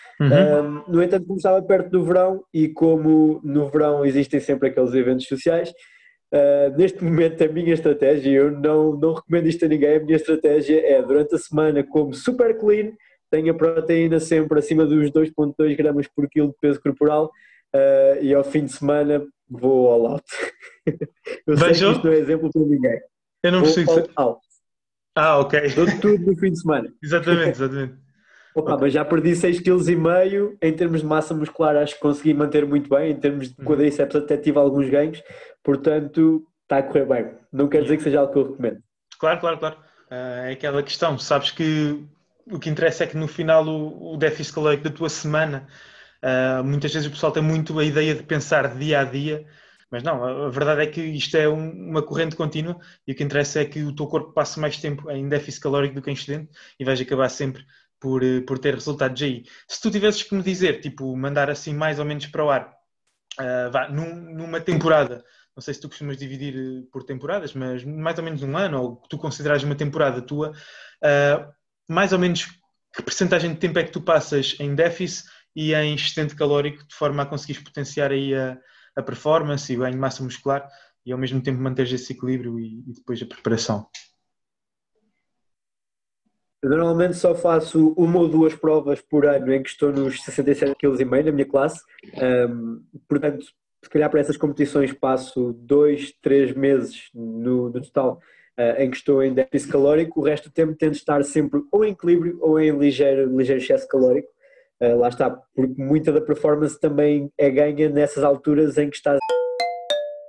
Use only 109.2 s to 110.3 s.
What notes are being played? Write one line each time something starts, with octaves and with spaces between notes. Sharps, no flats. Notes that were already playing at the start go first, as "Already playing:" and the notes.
Already playing: A5
B4
F5
D5